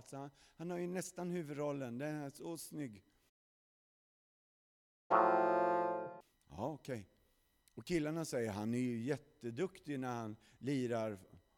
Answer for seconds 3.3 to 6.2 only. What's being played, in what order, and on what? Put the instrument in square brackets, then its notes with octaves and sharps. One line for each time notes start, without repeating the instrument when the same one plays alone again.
[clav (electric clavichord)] A2 F#3 F4 [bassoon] F3